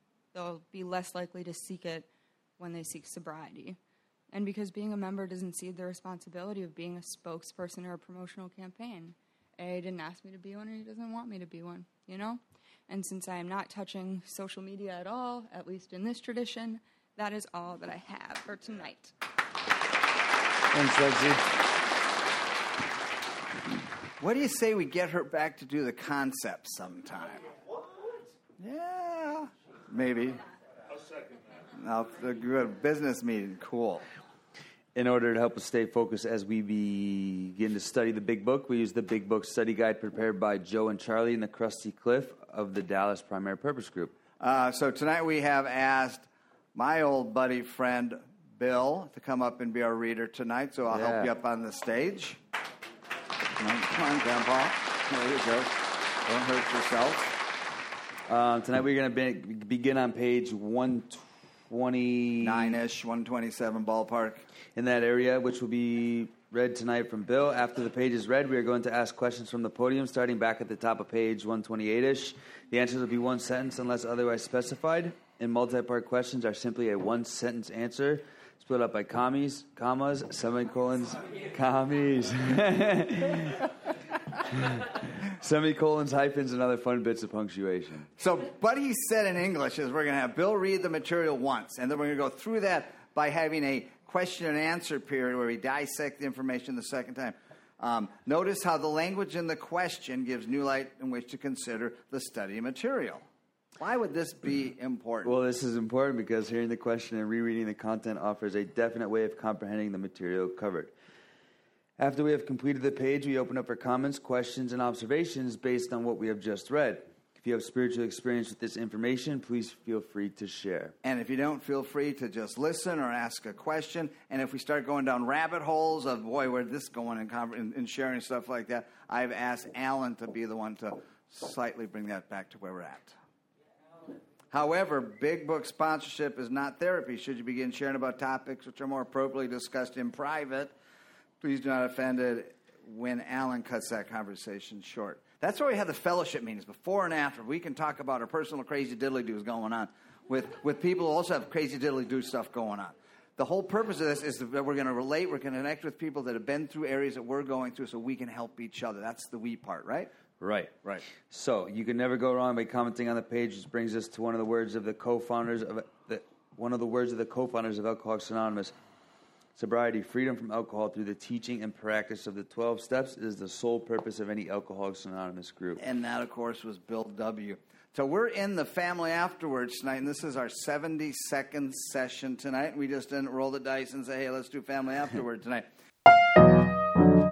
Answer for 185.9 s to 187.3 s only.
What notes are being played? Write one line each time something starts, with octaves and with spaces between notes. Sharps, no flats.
F5
E2 B2 F#3 D#5
F2 D3 F#3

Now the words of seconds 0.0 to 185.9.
They'll be less likely to seek it when they seek sobriety. And because being a member doesn't see the responsibility of being a spokesperson or a promotional campaign. AA didn't ask me to be one, and he doesn't want me to be one, you know? And since I am not touching social media at all, at least in this tradition, that is all that I have for tonight. Thanks, Lexi. What do you say we get her back to do the concept sometime? Yeah, maybe. I'll second that. No, good business meeting. Cool. In order to help us stay focused as we begin to study the Big Book, we use the Big Book study guide prepared by Joe and Charlie in the Krusty Cliff of the Dallas Primary Purpose Group. Uh, so tonight we have asked my old buddy friend Bill to come up and be our reader tonight. So I'll Yeah. help you up on the stage. Come on, come on, Grandpa. There you go. Don't hurt yourself. Um, tonight we're going to be, begin on page 129 ish, 127 ballpark. in that area, which will be read tonight from Bill. After the page is read, we are going to ask questions from the podium, starting back at the top of page 128 ish. The answers will be one sentence unless otherwise specified. And multi part questions are simply a one sentence answer, split up by commas, commas, semicolons, commas. Semicolons, hyphens, and other fun bits of punctuation. So, what he said in English is we're going to have Bill read the material once, and then we're going to go through that by having a question and answer period where we dissect the information the second time. Um, notice how the language in the question gives new light in which to consider the study material. Why would this be important? Well, this is important because hearing the question and rereading the content offers a definite way of comprehending the material covered. After we have completed the page, we open up for comments, questions, and observations based on what we have just read. If you have spiritual experience with this information, please feel free to share. And if you don't, feel free to just listen or ask a question. And if we start going down rabbit holes of, boy, where'd this going and, and sharing stuff like that, I've asked Alan to be the one to slightly bring that back to where we're at. However, Big Book sponsorship is not therapy. Should you begin sharing about topics which are more appropriately discussed in private, please do not offend it when Alan cuts that conversation short. That's why we have the fellowship meetings before and after. We can talk about our personal crazy diddly doos going on with, with people who also have crazy diddly do stuff going on. The whole purpose of this is that we're going to relate, we're going to connect with people that have been through areas that we're going through so we can help each other. That's the we part, right? Right. Right. So you can never go wrong by commenting on the page. This brings us to one of the words of the co-founders of the one of the words of the co-founders of Alcoholics Anonymous. Sobriety, freedom from alcohol through the teaching and practice of the 12 steps is the sole purpose of any Alcoholics Anonymous group. And that, of course, was Bill W. So we're in the family afterwards tonight, and this is our 72nd session tonight. We just didn't roll the dice and say, hey, let's do family afterward tonight.